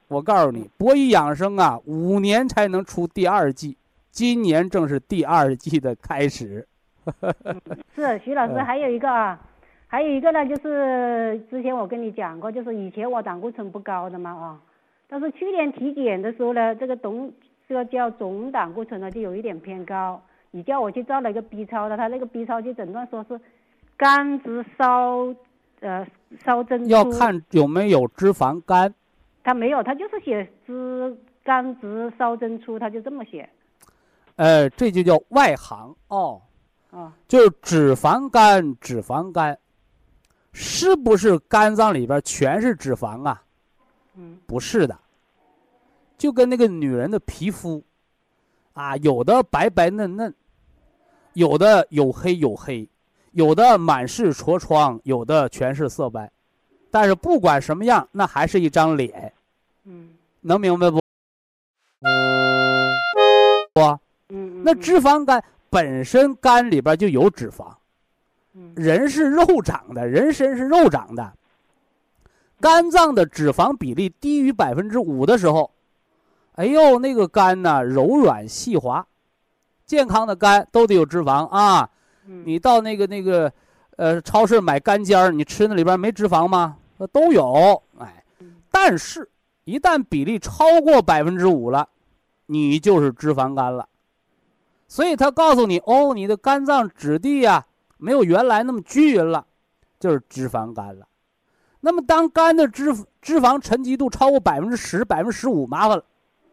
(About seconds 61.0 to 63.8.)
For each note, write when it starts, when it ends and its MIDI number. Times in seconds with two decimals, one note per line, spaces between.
62.04 62.94 48
62.04 63.12 77
63.16 63.59 68
63.16 63.55 72
63.16 63.60 75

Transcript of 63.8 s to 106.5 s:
嗯嗯，那脂肪肝本身肝里边就有脂肪，嗯。人是肉长的，人身是肉长的。肝脏的脂肪比例低于百分之五的时候，哎呦，那个肝呐柔软细滑，健康的肝都得有脂肪啊。嗯你到那个那个，呃，超市买干尖儿，你吃那里边没脂肪吗？呃都有，哎嗯，但是，一旦比例超过百分之五了，你就是脂肪肝了。所以他告诉你，哦，你的肝脏质地呀、没有原来那么均匀了，就是脂肪肝了。那么，当肝的脂脂肪沉积度超过百分之十、百分之十五，麻烦了，